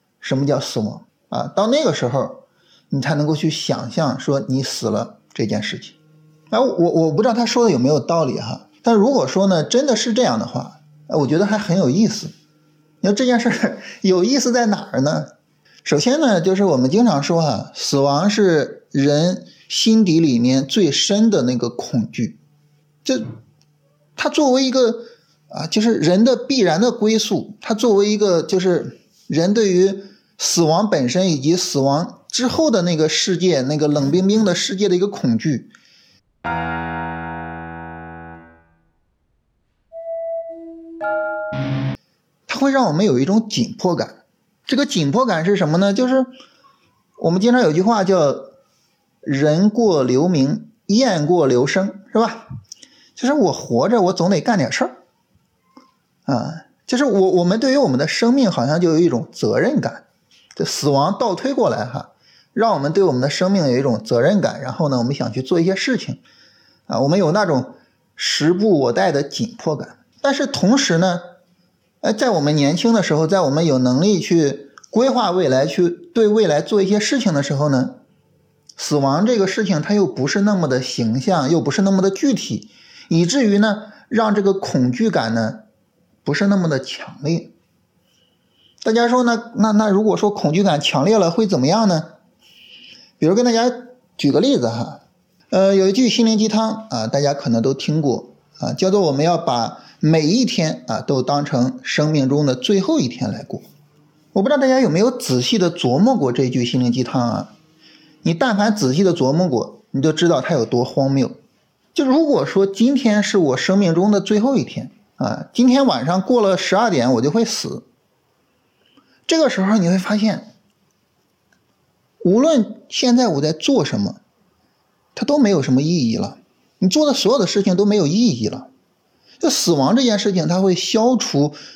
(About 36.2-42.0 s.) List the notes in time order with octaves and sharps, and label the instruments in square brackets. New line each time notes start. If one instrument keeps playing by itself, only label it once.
[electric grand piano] E2 F5 A#5 F6
[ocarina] E5
E4
[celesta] D#5 G#5 F6
[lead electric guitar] C#2 C3 [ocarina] C#4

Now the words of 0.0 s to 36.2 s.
什么叫死亡啊。到那个时候，你才能够去想象说你死了这件事情。哎，我我不知道他说的有没有道理哈。但如果说呢，真的是这样的话。我觉得还很有意思。你说这件事儿有意思在哪儿呢？首先呢，就是我们经常说哈，死亡是人心底里面最深的那个恐惧。这，它作为一个啊，就是人的必然的归宿。它作为一个就是人对于死亡本身以及死亡之后的那个世界，那个冷冰冰的世界的一个恐惧，